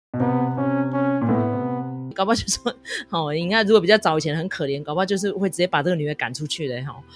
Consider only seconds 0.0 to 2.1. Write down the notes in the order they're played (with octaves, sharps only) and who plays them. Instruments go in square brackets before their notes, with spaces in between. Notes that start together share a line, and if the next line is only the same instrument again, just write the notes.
[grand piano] B2
[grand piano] C3 [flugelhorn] B3
[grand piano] C3 [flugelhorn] C#4
[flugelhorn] C#4
[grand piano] A#2
[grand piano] A2 [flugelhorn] B3
[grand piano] C3